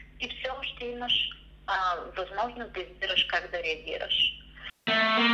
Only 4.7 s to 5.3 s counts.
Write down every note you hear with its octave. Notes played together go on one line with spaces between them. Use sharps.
A3
A#3